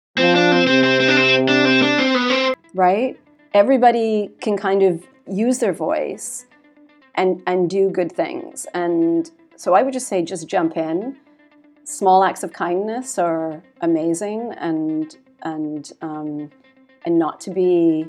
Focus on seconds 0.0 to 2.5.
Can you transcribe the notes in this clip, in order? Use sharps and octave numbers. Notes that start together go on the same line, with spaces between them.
F3 C4
D4
C4
C3 C4
C4
C4
D4
C4
D4
C4
D4
C4
B3
C4